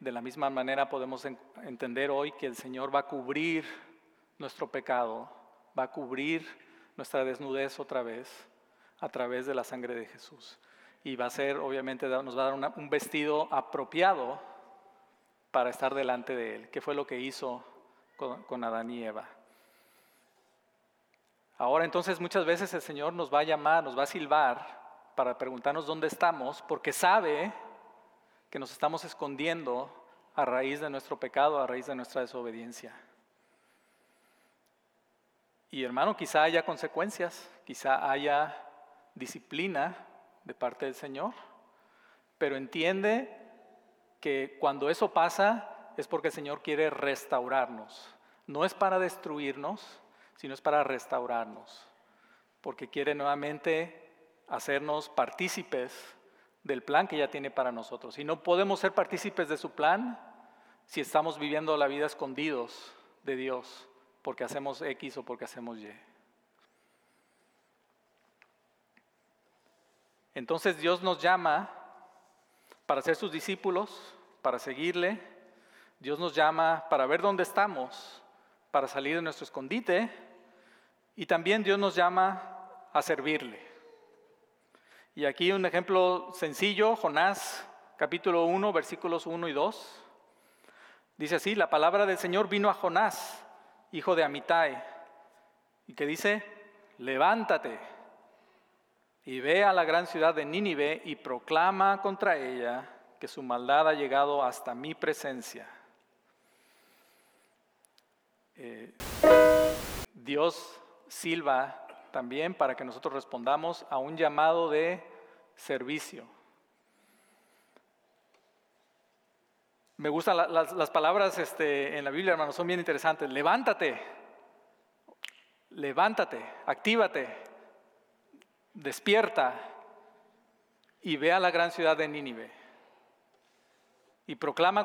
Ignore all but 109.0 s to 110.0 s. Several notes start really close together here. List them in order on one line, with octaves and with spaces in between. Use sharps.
D#4 D#5 B4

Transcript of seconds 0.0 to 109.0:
de la misma manera podemos entender hoy que el Señor va a cubrir nuestro pecado, va a cubrir nuestra desnudez otra vez a través de la sangre de Jesús. Y va a ser, obviamente, nos va a dar un vestido apropiado para estar delante de Él, que fue lo que hizo con, con Adán y Eva. Ahora entonces muchas veces el Señor nos va a llamar, nos va a silbar para preguntarnos dónde estamos, porque sabe que nos estamos escondiendo a raíz de nuestro pecado, a raíz de nuestra desobediencia. Y hermano, quizá haya consecuencias, quizá haya disciplina de parte del Señor, pero entiende que cuando eso pasa es porque el Señor quiere restaurarnos. No es para destruirnos, sino es para restaurarnos, porque quiere nuevamente hacernos partícipes del plan que ya tiene para nosotros. Y no podemos ser partícipes de su plan si estamos viviendo la vida escondidos de Dios porque hacemos X o porque hacemos Y. Entonces Dios nos llama para ser sus discípulos, para seguirle. Dios nos llama para ver dónde estamos, para salir de nuestro escondite. Y también Dios nos llama a servirle. Y aquí un ejemplo sencillo, Jonás capítulo 1, versículos 1 y 2. Dice así, la palabra del Señor vino a Jonás, hijo de Amitai, y que dice, levántate y ve a la gran ciudad de Nínive y proclama contra ella que su maldad ha llegado hasta mi presencia. Eh,